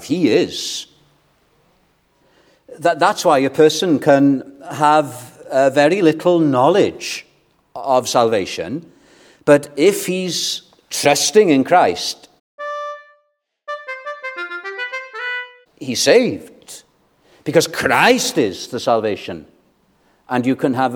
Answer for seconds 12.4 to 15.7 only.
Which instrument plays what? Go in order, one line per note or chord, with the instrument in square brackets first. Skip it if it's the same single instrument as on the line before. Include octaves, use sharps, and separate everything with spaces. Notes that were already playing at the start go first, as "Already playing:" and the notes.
[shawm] D5
D5
C5
D5
C5
F4
F4
G4
B4
C5
A4
B4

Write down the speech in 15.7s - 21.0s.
he's saved. Because Christ is the salvation. And you can have